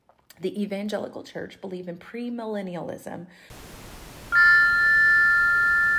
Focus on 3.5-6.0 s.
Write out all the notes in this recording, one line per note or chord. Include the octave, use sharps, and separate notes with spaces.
F6 A6